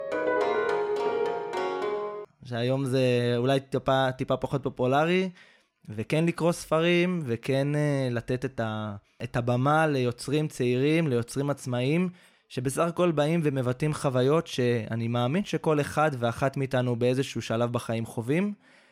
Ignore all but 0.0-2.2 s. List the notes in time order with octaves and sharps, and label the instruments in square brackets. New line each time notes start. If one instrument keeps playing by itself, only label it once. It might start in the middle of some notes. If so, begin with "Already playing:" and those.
Already playing: [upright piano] C#5 D#5
[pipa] D#3 [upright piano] B4
[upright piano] B4
G#4
[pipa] A#3 F4 [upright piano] A#4
[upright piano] A#4
[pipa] F3 [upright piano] G#4
[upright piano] G#4
[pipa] A#3 C#4
[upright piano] A#4
[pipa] F3 [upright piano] G#4
[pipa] A#3 C#4 [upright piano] F#4
[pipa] G#3 [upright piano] G#4